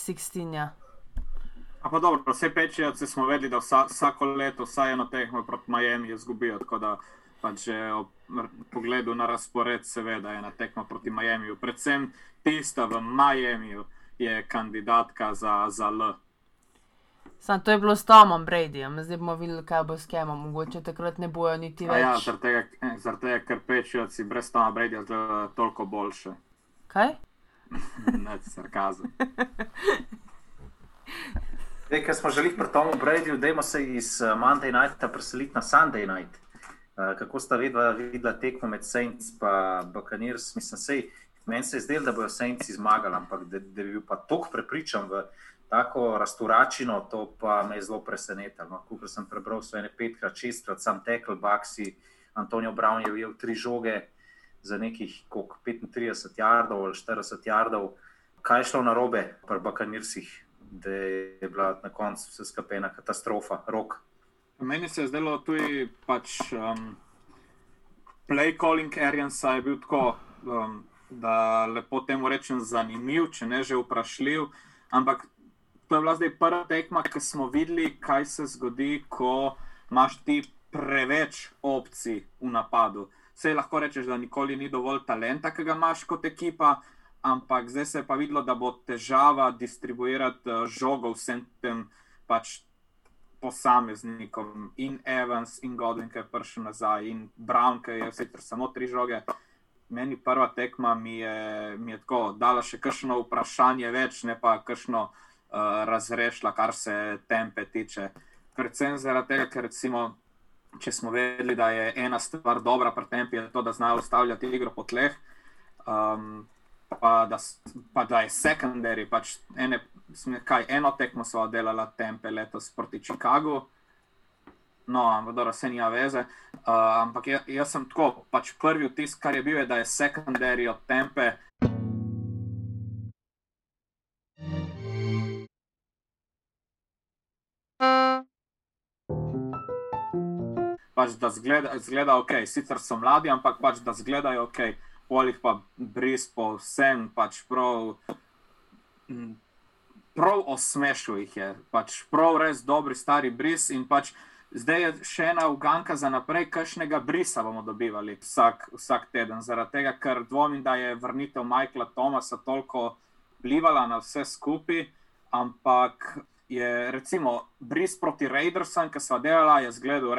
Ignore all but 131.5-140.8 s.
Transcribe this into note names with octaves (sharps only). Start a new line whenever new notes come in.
F#2 A2 A3 B3
F2 D#3 D5 A#5
A2 G4 C6 C#7
C4
D#1
C3
E6
B4
A5
F3
A#2
F4